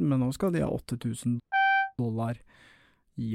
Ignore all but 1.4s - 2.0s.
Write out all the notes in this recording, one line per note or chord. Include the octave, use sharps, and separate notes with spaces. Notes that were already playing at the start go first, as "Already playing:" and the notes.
G5